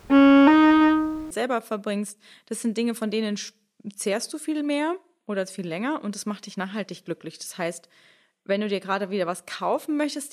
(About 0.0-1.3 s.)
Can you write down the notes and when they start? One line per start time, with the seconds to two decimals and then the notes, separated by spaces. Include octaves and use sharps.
0.11 C#4
0.47 D#4